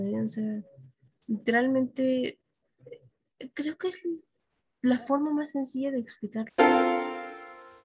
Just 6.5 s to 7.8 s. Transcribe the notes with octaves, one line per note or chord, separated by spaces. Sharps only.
C4 F4 A4 A#4 F5 G5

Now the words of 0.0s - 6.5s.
¿eh? O sea, literalmente creo que es la forma más sencilla de explicar